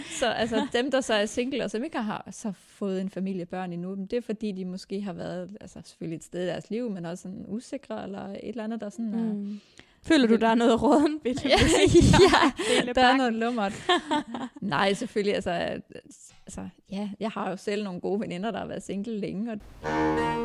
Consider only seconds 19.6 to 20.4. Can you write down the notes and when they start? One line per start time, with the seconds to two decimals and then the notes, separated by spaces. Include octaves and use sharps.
19.84 D#2
20.16 A#3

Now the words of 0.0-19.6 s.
Så altså, dem, der så er single, og som ikke har så fået en familie børn endnu, det er fordi, de måske har været altså, selvfølgelig et sted i deres liv, men også sådan usikre, eller et eller andet, der sådan er... Mm. Føler du, der er noget råden ved det? Ja, ja der er noget lummert. Nej, selvfølgelig. Altså, altså, ja, jeg har jo selv nogle gode veninder, der har været single længe, og